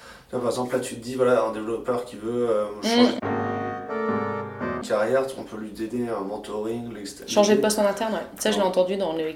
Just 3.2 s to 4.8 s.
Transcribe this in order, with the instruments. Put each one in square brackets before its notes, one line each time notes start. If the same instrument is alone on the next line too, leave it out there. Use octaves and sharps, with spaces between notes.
[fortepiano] G#1 C#3 A#3 [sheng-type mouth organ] F#4 D#5
[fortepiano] A3 [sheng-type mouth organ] A4 A#4 D5
[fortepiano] G#2 C3
[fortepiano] E2 F#3 [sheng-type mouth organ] C5 D5 D#5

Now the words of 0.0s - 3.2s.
par exemple, là, tu te dis, voilà, un développeur qui veut euh, changer mm.